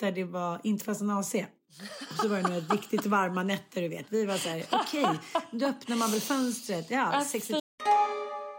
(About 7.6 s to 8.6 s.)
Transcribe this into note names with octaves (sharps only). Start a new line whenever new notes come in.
D#5
G#4
D5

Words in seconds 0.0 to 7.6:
där det var, inte fanns en AC. Och så var det några riktigt varma nätter, du vet. Vi var så här, okej, okay, då öppnar man väl fönstret. Ja, 62